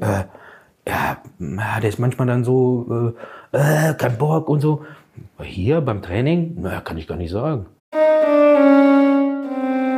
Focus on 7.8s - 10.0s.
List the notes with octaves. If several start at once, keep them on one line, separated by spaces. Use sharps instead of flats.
D#4
D4
C#4
C4